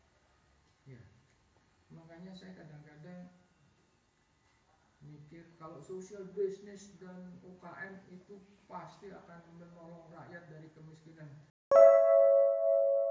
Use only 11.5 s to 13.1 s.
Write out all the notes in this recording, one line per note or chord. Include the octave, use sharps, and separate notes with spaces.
C#5 E5